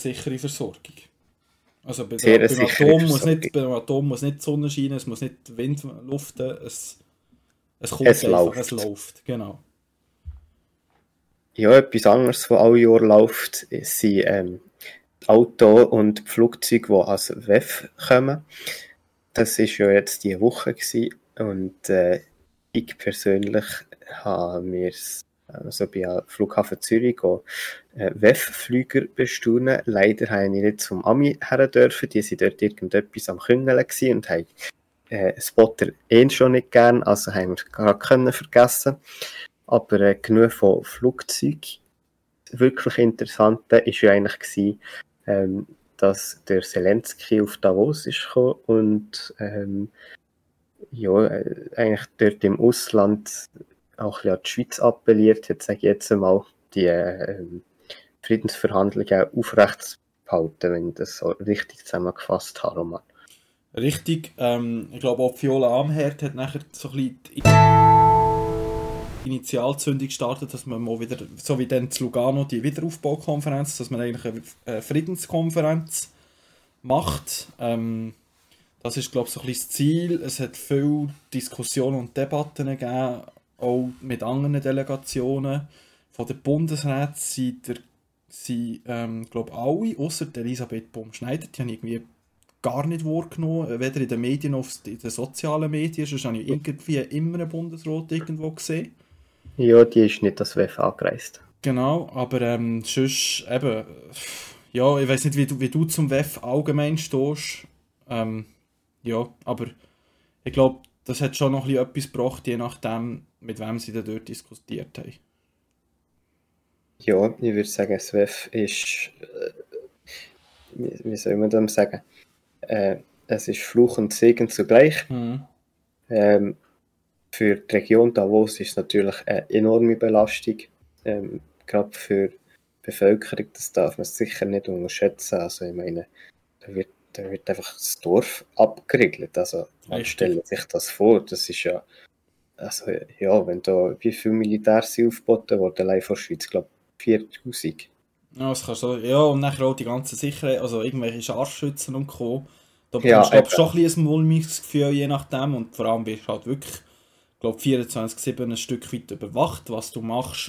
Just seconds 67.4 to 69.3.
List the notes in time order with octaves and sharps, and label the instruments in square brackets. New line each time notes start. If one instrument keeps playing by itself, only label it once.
[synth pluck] A2 D#3 [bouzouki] E3 A4 E5